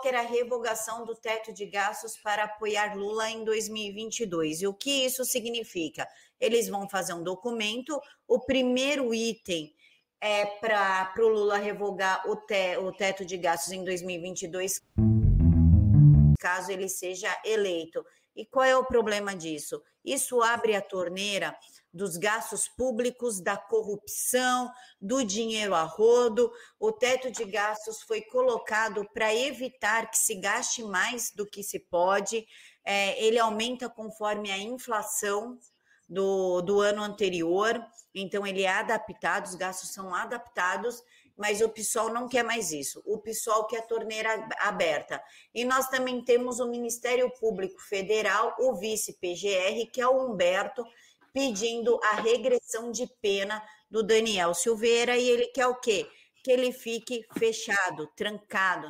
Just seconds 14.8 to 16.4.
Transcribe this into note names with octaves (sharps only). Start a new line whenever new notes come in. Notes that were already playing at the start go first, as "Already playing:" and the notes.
A2
F#1
E2
E2
G#2
D3
D2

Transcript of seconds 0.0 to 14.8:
quer a revogação do teto de gastos para apoiar Lula em 2022. E o que isso significa? Eles vão fazer um documento, o primeiro item é para o Lula revogar o, te, o teto de gastos em 2022,